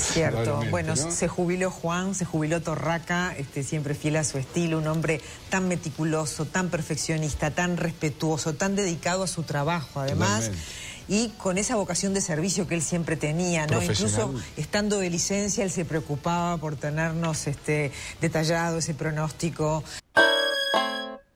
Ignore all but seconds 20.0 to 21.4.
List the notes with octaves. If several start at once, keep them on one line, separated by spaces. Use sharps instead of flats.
D4 E4 A#4 C#5 G6 G#6
A3 C4